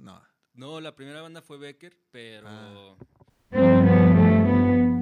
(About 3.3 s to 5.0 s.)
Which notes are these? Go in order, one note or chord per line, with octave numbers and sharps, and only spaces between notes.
G2 F3 C4
B3
A3
B3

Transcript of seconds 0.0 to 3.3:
No. No, la primera banda fue Becker, pero Ah.